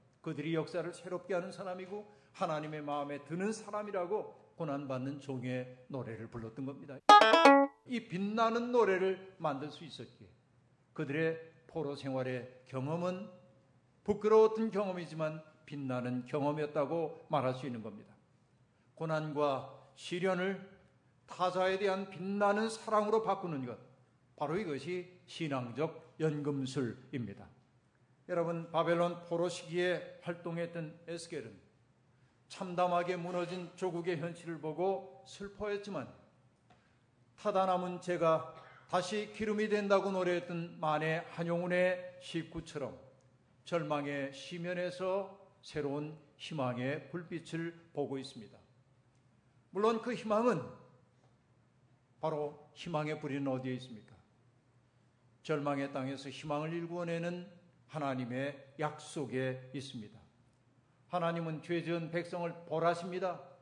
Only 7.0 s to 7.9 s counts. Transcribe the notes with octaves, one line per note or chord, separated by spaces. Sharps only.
G#4
A3
E4
C#4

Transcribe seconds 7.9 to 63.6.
이 빛나는 노래를 만들 수 있었기에 그들의 포로 생활의 경험은 부끄러웠던 경험이지만 빛나는 경험이었다고 말할 수 있는 겁니다. 고난과 시련을 타자에 대한 빛나는 사랑으로 바꾸는 것. 바로 이것이 신앙적 연금술입니다. 여러분, 바벨론 포로 시기에 활동했던 에스겔은 참담하게 무너진 조국의 현실을 보고 슬퍼했지만 타다 남은 제가 다시 기름이 된다고 노래했던 만해 한용운의 식구처럼 절망의 시면에서 새로운 희망의 불빛을 보고 있습니다. 물론 그 희망은 바로 희망의 불이는 어디에 있습니까? 절망의 땅에서 희망을 일구어내는 하나님의 약속에 있습니다. 하나님은 죄 지은 백성을 벌하십니다.